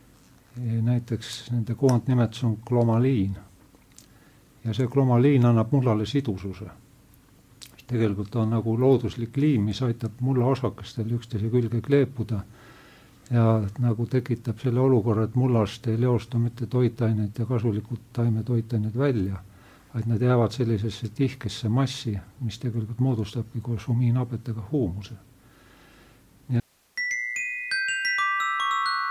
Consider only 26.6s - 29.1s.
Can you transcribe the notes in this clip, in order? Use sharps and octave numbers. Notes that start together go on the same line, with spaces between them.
B6
C7
D#7
G6
F7
B6
D6
E6
C#6
E6
F#6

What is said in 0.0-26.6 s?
näiteks nende koondnimetus on glomaliin. ja see glomaliin annab mullale sidususe. tegelikult on nagu looduslik liim, mis aitab mullaosakestel üksteise külge kleepuda ja nagu tekitab selle olukorra, et mullast ei leostu mitte toitained ja kasulikud taimetoitained välja, vaid nad jäävad sellisesse tihkesse massi, mis tegelikult moodustabki koos humiinhabetega huumuse. nii